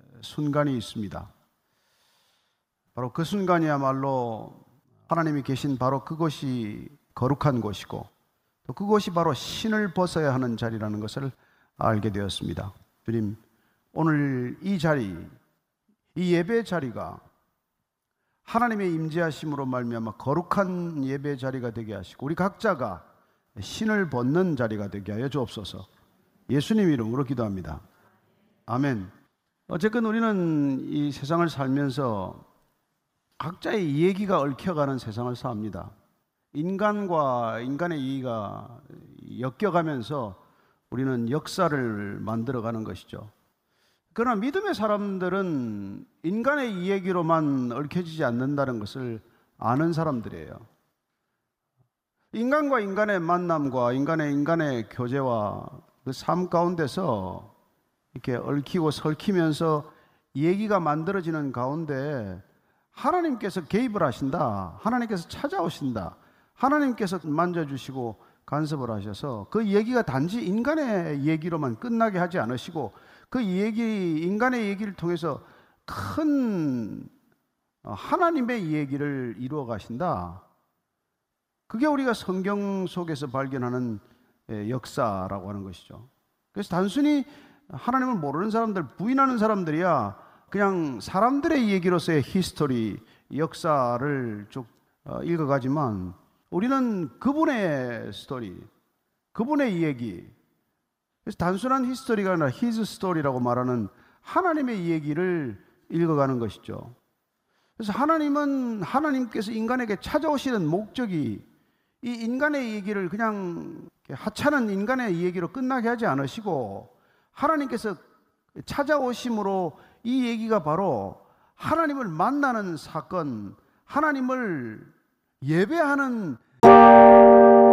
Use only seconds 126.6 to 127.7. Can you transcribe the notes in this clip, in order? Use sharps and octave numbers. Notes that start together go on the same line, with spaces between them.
A#3 G4 D5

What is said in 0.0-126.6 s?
순간이 있습니다. 바로 그 순간이야말로 하나님이 계신 바로 그곳이 거룩한 곳이고 또 그곳이 바로 신을 벗어야 하는 자리라는 것을 알게 되었습니다. 주님, 오늘 이 자리, 이 예배 자리가 하나님의 임재하심으로 말미암아 거룩한 예배 자리가 되게 하시고 우리 각자가 신을 벗는 자리가 되게 하여 주옵소서. 예수님 이름으로 기도합니다. 아멘. 어쨌건 우리는 이 세상을 살면서 각자의 이야기가 얽혀가는 세상을 삽니다. 인간과 인간의 이해가 엮여가면서 우리는 역사를 만들어가는 것이죠. 그러나 믿음의 사람들은 인간의 이야기로만 얽혀지지 않는다는 것을 아는 사람들이에요. 인간과 인간의 만남과 인간의 인간의 교제와 그 삶 가운데서 이렇게 얽히고 설키면서 얘기가 만들어지는 가운데 하나님께서 개입을 하신다. 하나님께서 찾아오신다. 하나님께서 만져주시고 간섭을 하셔서 그 얘기가 단지 인간의 얘기로만 끝나게 하지 않으시고 그 얘기, 인간의 얘기를 통해서 큰 하나님의 이야기를 이루어 가신다. 그게 우리가 성경 속에서 발견하는 역사라고 하는 것이죠. 그래서 단순히 하나님을 모르는 사람들, 부인하는 사람들이야 그냥 사람들의 얘기로서의 history, 역사를 쭉 어, 읽어가지만 우리는 그분의 스토리, 그분의 이야기, 그래서 단순한 history가 아니라 His story라고 말하는 하나님의 이야기를 읽어가는 것이죠. 그래서 하나님은 하나님께서 인간에게 찾아오시는 목적이 이 인간의 얘기를 그냥 하찮은 인간의 얘기로 끝나게 하지 않으시고 하나님께서 찾아오심으로 이 얘기가 바로 하나님을 만나는 사건, 하나님을 예배하는